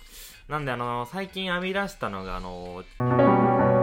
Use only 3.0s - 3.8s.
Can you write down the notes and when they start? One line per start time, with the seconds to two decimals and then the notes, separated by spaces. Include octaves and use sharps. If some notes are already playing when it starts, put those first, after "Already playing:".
Already playing: B2
3.11 B2
3.19 C#4 C#5
3.27 G3
3.43 G3
3.59 B2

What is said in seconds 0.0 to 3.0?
なんであの、最近編み出したのがあの、